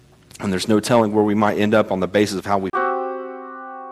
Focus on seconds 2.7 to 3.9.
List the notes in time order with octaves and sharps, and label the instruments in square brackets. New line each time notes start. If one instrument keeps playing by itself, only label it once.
[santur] C4 F#4 G4